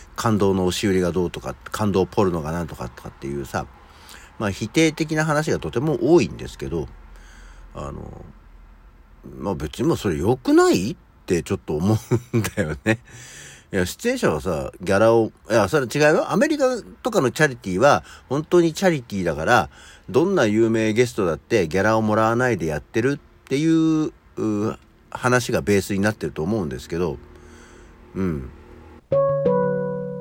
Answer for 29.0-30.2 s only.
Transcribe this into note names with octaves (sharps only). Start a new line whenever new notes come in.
D3 C#5
D3
F#3 B4
D3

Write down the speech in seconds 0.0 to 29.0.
感動の押し売りがどうとか、感動ポルノがなんとかとかっていうさ、まあ否定的な話がとても多いんですけど、あの、まあ別にもそれ良くない？っってちょっと思うんだよね。いや、出演者はさ、ギャラを、いや、それ違うよ。アメリカとかのチャリティーは、本当にチャリティーだから、どんな有名ゲストだってギャラをもらわないでやってるっていう、う話がベースになってると思うんですけど、うん。